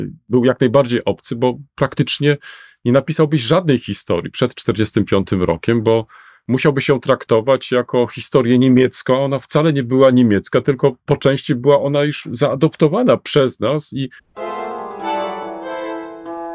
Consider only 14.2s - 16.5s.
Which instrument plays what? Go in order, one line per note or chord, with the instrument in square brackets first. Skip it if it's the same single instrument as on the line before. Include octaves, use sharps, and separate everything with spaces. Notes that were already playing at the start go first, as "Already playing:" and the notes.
[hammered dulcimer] G#3 [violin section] F4 A4 C5 E5
[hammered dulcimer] B3
A#3
A3
G#3
G3
G#3
[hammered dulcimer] G3 [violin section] E4 A4 D5 F#5 A5
[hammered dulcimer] F3
F#3
E3
[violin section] E4 A4 C5
[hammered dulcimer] E3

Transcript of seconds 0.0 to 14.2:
był jak najbardziej obcy, bo praktycznie nie napisałbyś żadnej historii przed 1945 rokiem, bo musiałby się traktować jako historię niemiecką. Ona wcale nie była niemiecka, tylko po części była ona już zaadoptowana przez nas i